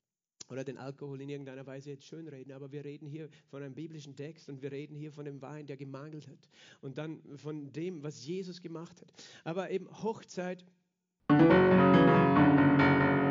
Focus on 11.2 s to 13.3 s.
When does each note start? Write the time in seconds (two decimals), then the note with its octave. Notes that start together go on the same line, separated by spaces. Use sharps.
11.30 D3
11.39 E3
11.50 F#1 F#3
11.71 F#2
11.78 C#3
11.94 E3
12.07 C#3
12.14 F#2
12.35 F#1 D3
12.57 F#1
12.79 F#1
13.00 F#1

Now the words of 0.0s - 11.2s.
oder den Alkohol in irgendeiner Weise jetzt schönreden, aber wir reden hier von einem biblischen Text und wir reden hier von dem Wein, der gemangelt hat und dann von dem, was Jesus gemacht hat. Aber eben Hochzeit